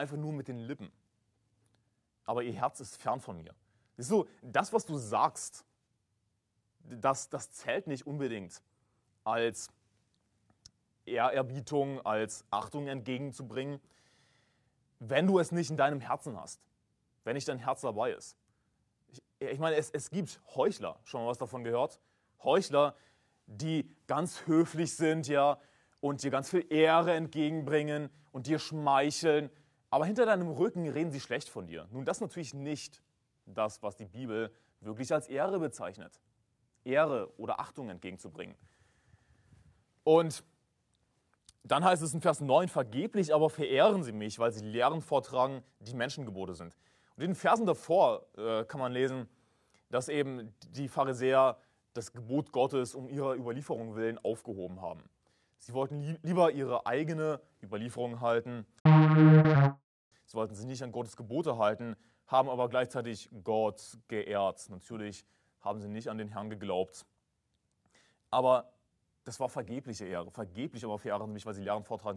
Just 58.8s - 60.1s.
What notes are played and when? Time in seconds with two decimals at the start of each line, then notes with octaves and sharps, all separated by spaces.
58.85 D#3
59.44 D#3
59.55 C#3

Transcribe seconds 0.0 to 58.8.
einfach nur mit den Lippen. Aber ihr Herz ist fern von mir. So, das, was du sagst, das, das zählt nicht unbedingt als Ehrerbietung, als Achtung entgegenzubringen, wenn du es nicht in deinem Herzen hast, wenn nicht dein Herz dabei ist. ich meine, es, es gibt Heuchler, schon mal was davon gehört? Heuchler, die ganz höflich sind, ja, und dir ganz viel Ehre entgegenbringen und dir schmeicheln, aber hinter deinem Rücken reden sie schlecht von dir. Nun, das ist natürlich nicht das, was die Bibel wirklich als Ehre bezeichnet. Ehre oder Achtung entgegenzubringen. Und dann heißt es in Vers 9, vergeblich aber verehren sie mich, weil sie Lehren vortragen, die Menschengebote sind. Und in den Versen davor äh, kann man lesen, dass eben die Pharisäer das Gebot Gottes um ihrer Überlieferung willen aufgehoben haben. Sie wollten li lieber ihre eigene Überlieferung halten,